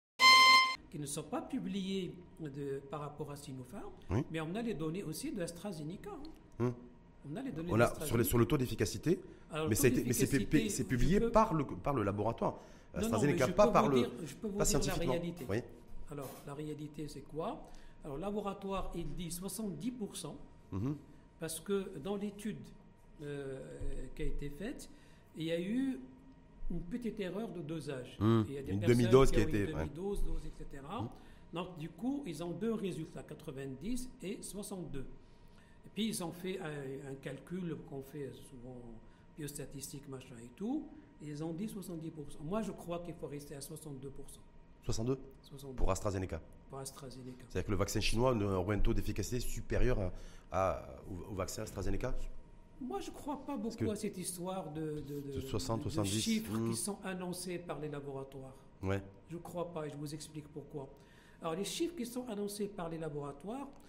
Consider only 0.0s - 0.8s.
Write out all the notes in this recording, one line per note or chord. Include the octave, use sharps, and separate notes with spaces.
C6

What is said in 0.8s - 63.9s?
qui ne sont pas publiées de, par rapport à Sinopharm, mais on a les données aussi de AstraZeneca. Hein. Hum. On a les données sur, sur, le taux d'efficacité, mais c'est publié par, le, par le laboratoire. AstraZeneca, pas par le. je peux vous dire la réalité. Alors, la réalité, c'est quoi? Alors, laboratoire, il dit 70%, mhm. parce que dans l'étude euh, qui a été faite, il y a eu une petite erreur de dosage. Mhm. Il y a des une demi-dose qui, a été. Une demi-dose, dose, etc. Mhm. Donc, du coup, ils ont deux résultats, 90 et 62. Et puis ils ont fait un, calcul qu'on fait souvent biostatistique, machin et tout, ils ont dit 70%. Moi, je crois qu'il faut rester à 62%. 62, Pour AstraZeneca. Pour AstraZeneca. C'est-à-dire que le vaccin chinois a un taux d'efficacité supérieur à, au, vaccin AstraZeneca moi, je ne crois pas beaucoup à cette histoire de, de, 60, 70, chiffres qui hmm. sont annoncés par les laboratoires. Ouais. Je ne crois pas et je vous explique pourquoi. Alors, les chiffres qui sont annoncés par les laboratoires